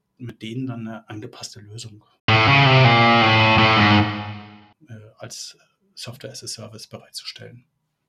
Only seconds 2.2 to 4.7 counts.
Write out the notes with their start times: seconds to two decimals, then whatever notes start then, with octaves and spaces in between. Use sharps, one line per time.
2.29 A2
2.48 C#3
2.66 C3
2.84 A#2
3.21 A2
3.58 A2
3.77 G#2